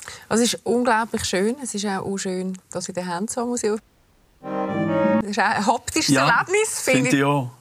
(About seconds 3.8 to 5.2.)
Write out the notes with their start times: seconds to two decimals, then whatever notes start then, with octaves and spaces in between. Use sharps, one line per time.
4.43 D#3 G3 C4
4.68 G#2 D#3 E3 D5
4.87 C#4 D#4
5.03 A2 F#3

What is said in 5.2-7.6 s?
Es ist auch ein haptisches ja, Erlebnis. Finde ich auch.